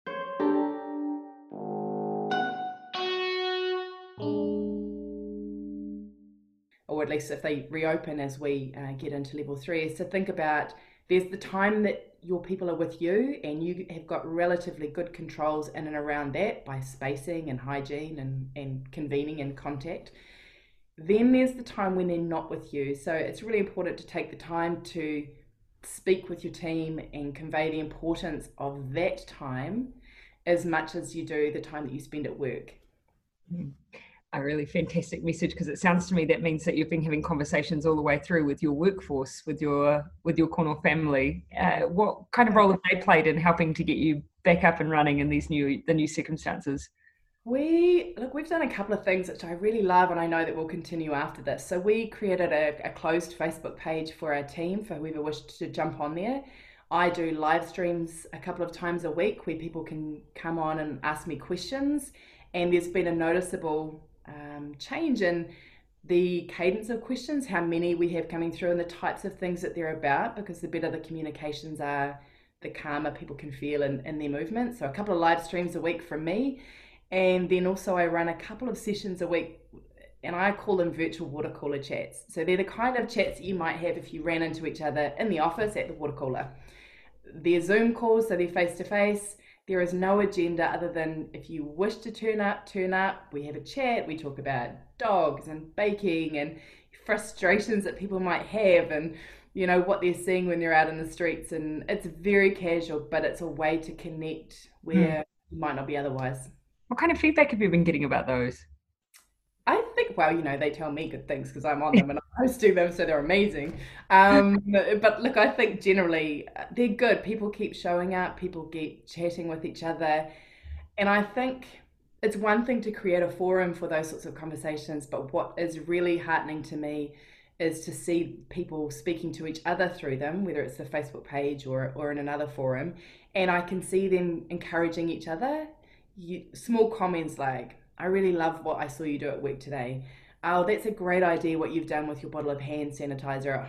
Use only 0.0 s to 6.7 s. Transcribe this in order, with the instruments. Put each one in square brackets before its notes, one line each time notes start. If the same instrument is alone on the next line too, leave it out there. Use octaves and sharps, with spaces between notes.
[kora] C5 C#5 [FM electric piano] G6
[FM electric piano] D4 G5 A#5 [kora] G4 [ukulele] A4
[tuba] G#1
[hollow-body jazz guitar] F#5
[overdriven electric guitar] F#4
[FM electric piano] A#1 G#3 D4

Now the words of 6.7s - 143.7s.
or at least if they reopen as we uh, get into level three, is to think about there's the time that your people are with you and you have got relatively good controls in and around that by spacing and hygiene and, and convening and contact. Then there's the time when they're not with you. So it's really important to take the time to speak with your team and convey the importance of that time as much as you do the time that you spend at work. Mm a really fantastic message because it sounds to me that means that you've been having conversations all the way through with your workforce, with your with your Kono family. Uh, what kind of role have they played in helping to get you back up and running in these new the new circumstances? We look, we've done a couple of things which I really love, and I know that we'll continue after this. So we created a, a closed Facebook page for our team for whoever wished to jump on there. I do live streams a couple of times a week where people can come on and ask me questions. And there's been a noticeable um, change in the cadence of questions, how many we have coming through, and the types of things that they're about, because the better the communications are, the calmer people can feel in, in their movement. So, a couple of live streams a week from me. And then also, I run a couple of sessions a week, and I call them virtual water cooler chats. So, they're the kind of chats you might have if you ran into each other in the office at the water cooler. They're Zoom calls, so they're face to face there is no agenda other than if you wish to turn up, turn up. We have a chat, we talk about dogs and baking and frustrations that people might have and you know what they're seeing when they're out in the streets and it's very casual but it's a way to connect where mm. you might not be otherwise what kind of feedback have you been getting about those Think, well, you know, they tell me good things because I'm on them and I host to them, so they're amazing. Um, but look, I think generally uh, they're good. People keep showing up, people keep chatting with each other. And I think it's one thing to create a forum for those sorts of conversations, but what is really heartening to me is to see people speaking to each other through them, whether it's the Facebook page or, or in another forum. And I can see them encouraging each other. You, small comments like, I really love what I saw you do at work today. Oh, that's a great idea what you've done with your bottle of hand sanitizer at